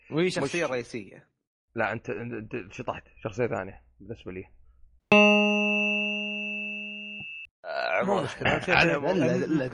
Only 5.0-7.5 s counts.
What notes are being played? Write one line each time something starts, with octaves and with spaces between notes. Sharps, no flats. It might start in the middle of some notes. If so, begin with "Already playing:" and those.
G#3 E7 F7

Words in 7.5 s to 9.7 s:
عموما